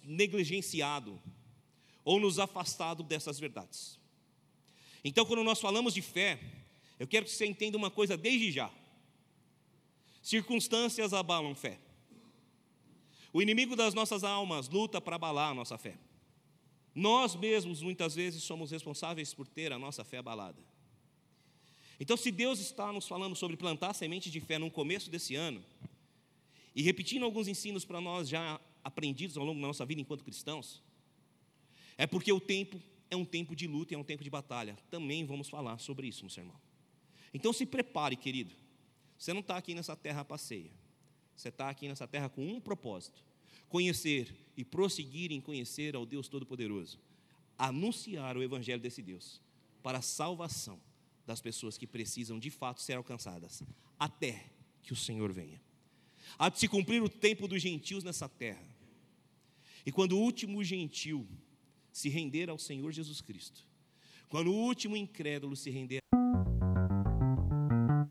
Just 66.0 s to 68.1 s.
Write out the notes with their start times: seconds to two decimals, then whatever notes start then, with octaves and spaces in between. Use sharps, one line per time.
66.13 B3
66.34 F#2
66.46 A#1
66.61 F#2
66.76 F#2
66.90 G2
67.05 A1
67.21 C3
67.37 F1
67.51 D3
67.70 A#2
67.89 D3